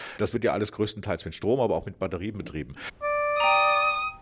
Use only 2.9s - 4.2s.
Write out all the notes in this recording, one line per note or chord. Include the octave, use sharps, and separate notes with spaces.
D5
G5 A#5 D#6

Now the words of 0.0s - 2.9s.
Das wird ja alles größtenteils mit Strom, aber auch mit Batterien betrieben.